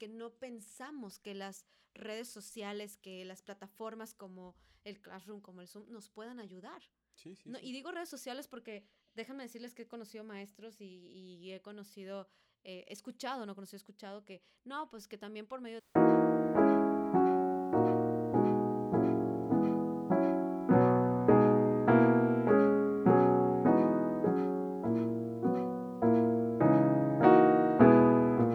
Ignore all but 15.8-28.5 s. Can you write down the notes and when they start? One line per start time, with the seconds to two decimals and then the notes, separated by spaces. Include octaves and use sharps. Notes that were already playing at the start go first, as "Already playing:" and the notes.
15.95 E3 A#3 D#4 F#4
16.55 G#3 C#4 E4 G#4
17.14 F#3 C#4 F#4
17.73 A#2 A#3 D#4 F#4
18.32 B2 G#3 D#4 F#4
18.92 A#2 F#3 C#4 E4 G#4
19.50 E3 G#3 B3
20.10 F#3 C#4 E4
20.69 B2 F#3 B3
21.28 B2 G#3 D#4 G#4
21.87 B2 A#3 E4
22.47 G#3 C#4 G#4
23.05 B2 F#3 C#4 G#4
23.65 E3 G#3 B3 D#4 F#4
24.24 F#3 C#4 G#4
24.83 A#2 A#3 E4
25.43 F#3 B3 F#4
26.02 A#2 A#3 E4
26.60 C#3 E3 G#3 D#4
27.20 E3 A#3 D#4 F#4
27.79 B2 G#3 B3 E4 G#4
28.38 A#2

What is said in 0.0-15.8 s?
que no pensamos que las redes sociales, que las plataformas como el Classroom, como el Zoom, nos puedan ayudar y digo redes sociales porque déjenme decirles que he conocido maestros y, he conocido, eh, escuchado, no conocido, escuchado que no, pues que también por medio